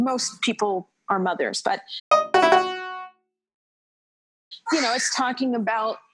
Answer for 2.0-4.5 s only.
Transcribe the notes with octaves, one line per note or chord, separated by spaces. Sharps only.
D#5
F#4
E4
F#4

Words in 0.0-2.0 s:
Most people are mothers, but